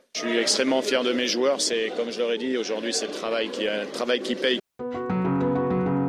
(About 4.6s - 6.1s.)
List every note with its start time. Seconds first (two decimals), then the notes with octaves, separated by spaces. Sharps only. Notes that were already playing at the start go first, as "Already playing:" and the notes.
4.79 B3
4.94 F#4
5.10 F#3
5.25 C#3
5.40 B3
5.55 F#4
5.70 F#3
5.86 C#3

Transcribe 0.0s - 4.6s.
Je suis extrêmement fier de mes joueurs. C'est comme je leur ai dit aujourd'hui, c'est le travail qui, le travail qui paye